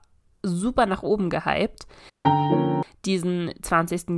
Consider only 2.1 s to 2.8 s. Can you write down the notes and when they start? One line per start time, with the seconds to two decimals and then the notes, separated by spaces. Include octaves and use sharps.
2.25 D3 G5 A#5
2.50 F3 A#3 C#4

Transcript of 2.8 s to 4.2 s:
diesen 20.